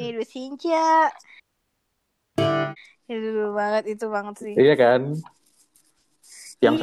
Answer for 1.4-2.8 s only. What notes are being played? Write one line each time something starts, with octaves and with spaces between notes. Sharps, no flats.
D3 G3 E4